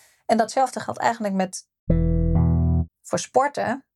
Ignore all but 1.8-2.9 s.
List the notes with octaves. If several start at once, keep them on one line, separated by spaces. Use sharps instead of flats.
E1 E3
E2 B2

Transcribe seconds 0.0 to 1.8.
En datzelfde geldt eigenlijk met